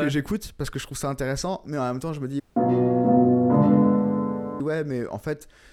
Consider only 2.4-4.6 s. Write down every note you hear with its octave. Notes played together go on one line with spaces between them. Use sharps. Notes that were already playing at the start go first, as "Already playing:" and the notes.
B2 F#3 B3 F4
B2 F#3 B3 F4
D3 G#3 B3 D4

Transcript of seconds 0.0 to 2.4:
que j'écoute parce que je trouve ça intéressant, mais en même temps je me dis